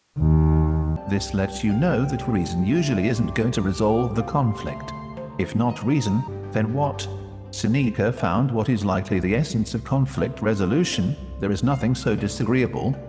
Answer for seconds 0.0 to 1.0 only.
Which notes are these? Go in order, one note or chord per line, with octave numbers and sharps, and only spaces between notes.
D#2